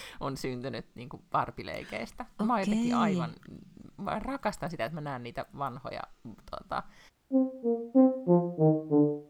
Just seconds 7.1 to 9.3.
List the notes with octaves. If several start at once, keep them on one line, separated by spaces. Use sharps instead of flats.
C4
A#3
C4
F3
D#3
D3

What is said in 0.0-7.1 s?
on syntynyt niin kuin barbileikeistä. Okay. Mä jotenkin aivan, mä rakastan sitä, että mä näen niitä vanhoja tuota,